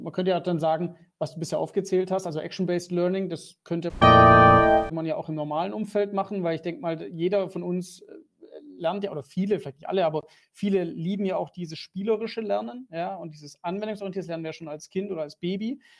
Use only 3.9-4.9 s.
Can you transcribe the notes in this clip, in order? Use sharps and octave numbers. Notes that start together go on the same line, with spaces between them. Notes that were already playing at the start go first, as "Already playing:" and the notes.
F2 A#2 A3 E4 D5 D#5 G5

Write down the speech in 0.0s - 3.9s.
man könnte ja dann sagen, was du bisher aufgezählt hast, also Action-Based Learning, das könnte